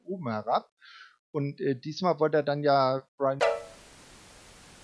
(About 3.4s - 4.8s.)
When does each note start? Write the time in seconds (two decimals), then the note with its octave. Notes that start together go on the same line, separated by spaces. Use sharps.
3.41 A#4 C#5 D5 E5 G#5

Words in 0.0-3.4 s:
oben herab. Und äh, diesmal wollte er dann ja Brian